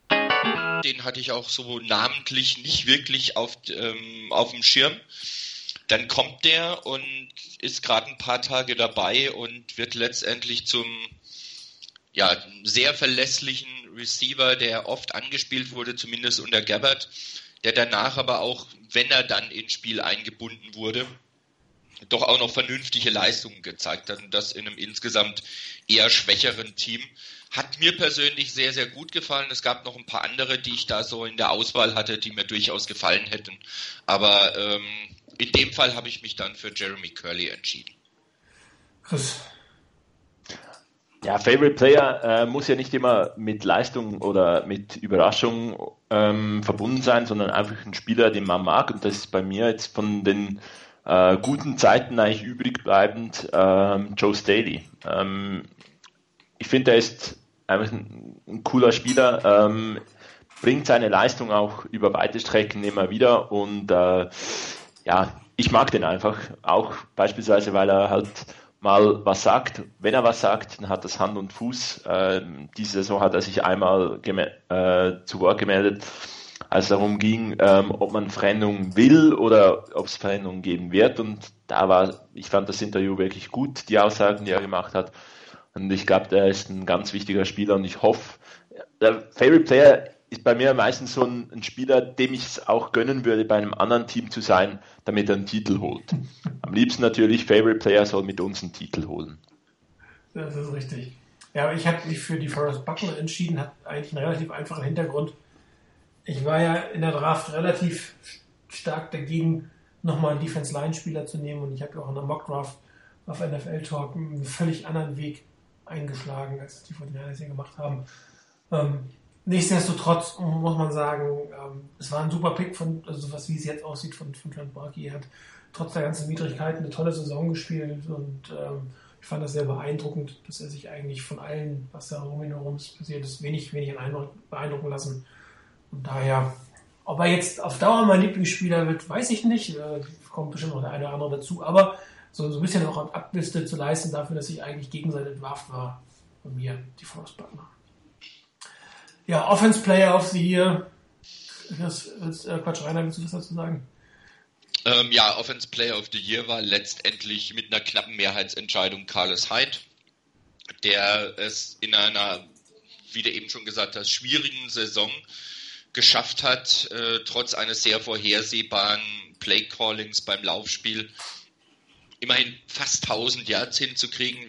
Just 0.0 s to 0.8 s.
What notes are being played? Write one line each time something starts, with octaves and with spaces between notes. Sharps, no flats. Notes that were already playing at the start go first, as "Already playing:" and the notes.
G#3 C#4 D#4 G#4 D#5
A4 B4 C#5 D5 F#5
A3 A#3 G4 G#4
E3 E4 G#4 F6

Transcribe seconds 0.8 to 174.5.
Den hatte ich auch so namentlich nicht wirklich auf, ähm, auf dem Schirm. Dann kommt der und ist gerade ein paar Tage dabei und wird letztendlich zum ja, sehr verlässlichen Receiver, der oft angespielt wurde, zumindest unter Gabbard, der danach aber auch, wenn er dann ins Spiel eingebunden wurde, doch auch noch vernünftige Leistungen gezeigt hat und das in einem insgesamt eher schwächeren Team. Hat mir persönlich sehr, sehr gut gefallen. Es gab noch ein paar andere, die ich da so in der Auswahl hatte, die mir durchaus gefallen hätten. Aber ähm, in dem Fall habe ich mich dann für Jeremy Curley entschieden. Chris. Ja, Favorite Player äh, muss ja nicht immer mit Leistung oder mit Überraschung ähm, verbunden sein, sondern einfach ein Spieler, den man mag. Und das ist bei mir jetzt von den äh, guten Zeiten eigentlich übrig bleibend ähm, Joe Staley. Ähm, ich finde, er ist einfach ein, ein cooler Spieler, ähm, bringt seine Leistung auch über weite Strecken immer wieder und äh, ja, ich mag den einfach, auch beispielsweise, weil er halt mal was sagt. Wenn er was sagt, dann hat das Hand und Fuß. Äh, diese Saison hat er sich einmal äh, zu Wort gemeldet, als darum ging, ähm, ob man Veränderungen will oder ob es Veränderungen geben wird. Und da war, ich fand das Interview wirklich gut, die Aussagen, die er gemacht hat. Und ich glaube, der ist ein ganz wichtiger Spieler und ich hoffe, der Favorite Player ist bei mir meistens so ein, ein Spieler, dem ich es auch gönnen würde, bei einem anderen Team zu sein, damit er einen Titel holt. Am liebsten natürlich, Favorite Player soll mit uns einen Titel holen. Das ist richtig. Ja, aber ich habe mich für die Forest Buckner entschieden, hat eigentlich einen relativ einfachen Hintergrund. Ich war ja in der Draft relativ stark dagegen, nochmal einen Defense-Line-Spieler zu nehmen und ich habe ja auch in der Mock-Draft auf NFL Talk einen völlig anderen Weg eingeschlagen, als die 49ers hier gemacht haben. Ähm, Nichtsdestotrotz muss man sagen, ähm, es war ein super Pick von, also was wie es jetzt aussieht von, von Trent Barkey. Er hat trotz der ganzen Widrigkeiten eine tolle Saison gespielt und ähm, ich fand das sehr beeindruckend, dass er sich eigentlich von allen, was da rum herum passiert ist, wenig, wenig beeindrucken lassen. Und daher, ob er jetzt auf Dauer mein Lieblingsspieler wird, weiß ich nicht. Äh, kommt bestimmt noch der eine oder andere dazu. Aber so, so ein bisschen auch eine Abliste zu leisten dafür, dass ich eigentlich gegen seinen Entwurf war, bei mir die Force Butler. Ja, Offense Player of the Year. Das ist äh, Quatsch, Rainer, willst du das dazu sagen? Ähm, ja, Offense Player of the Year war letztendlich mit einer knappen Mehrheitsentscheidung Carlos Hyde, der es in einer, wie du eben schon gesagt hast, schwierigen Saison geschafft hat, äh, trotz eines sehr vorhersehbaren Play-Callings beim Laufspiel immerhin fast 1000 Yards hinzukriegen.